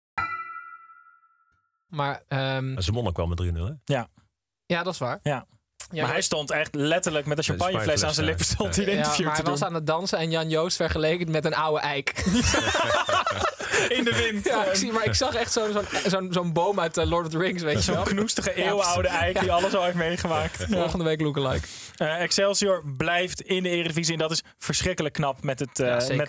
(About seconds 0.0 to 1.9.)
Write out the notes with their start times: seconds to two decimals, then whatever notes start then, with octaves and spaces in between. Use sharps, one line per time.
0.18 E6 F6 B6 D7